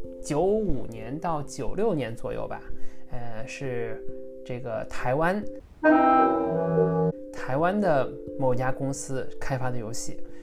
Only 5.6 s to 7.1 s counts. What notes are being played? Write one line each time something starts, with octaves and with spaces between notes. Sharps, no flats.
D#4
E3 C4
F#2
E3
F#2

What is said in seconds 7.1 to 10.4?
台湾的某家公司开发的游戏